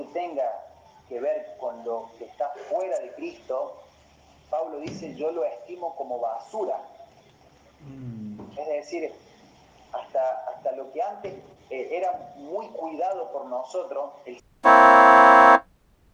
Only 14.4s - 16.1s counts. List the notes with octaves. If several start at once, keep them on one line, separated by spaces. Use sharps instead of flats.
A#3 C4 E4 C#5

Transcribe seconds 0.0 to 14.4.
que tenga que ver con lo que está fuera de Cristo, Pablo dice, yo lo estimo como basura. Mm. Es decir, hasta, hasta lo que antes eh, era muy cuidado por nosotros, el